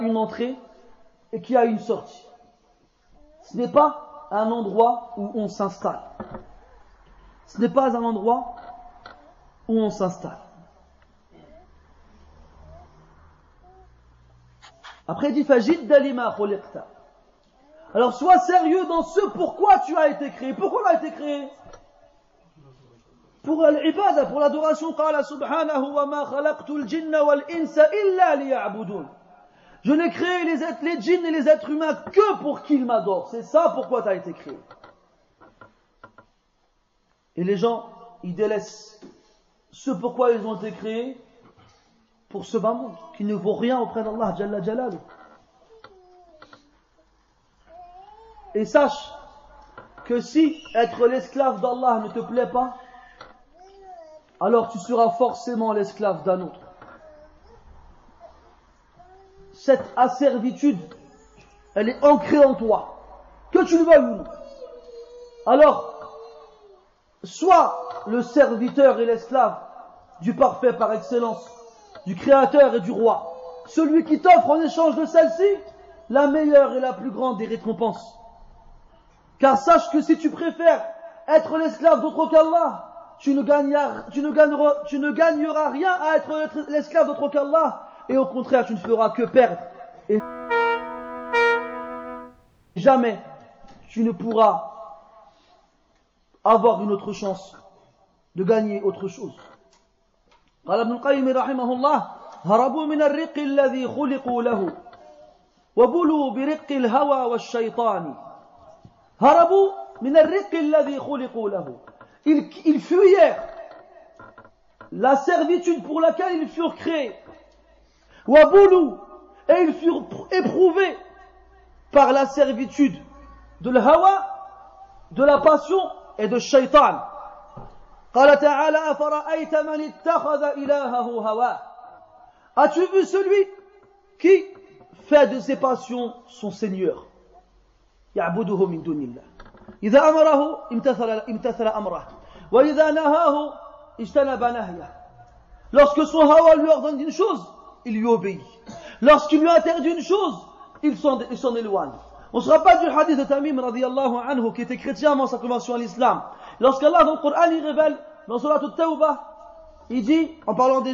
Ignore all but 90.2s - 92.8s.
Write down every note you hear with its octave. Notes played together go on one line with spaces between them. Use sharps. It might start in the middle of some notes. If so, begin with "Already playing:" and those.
Already playing: B3 E4
A#4
A#4